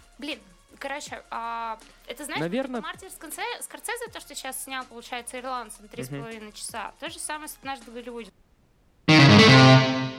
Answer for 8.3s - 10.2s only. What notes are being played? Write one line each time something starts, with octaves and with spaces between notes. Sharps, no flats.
D#3
C#3
G#2
A3
C3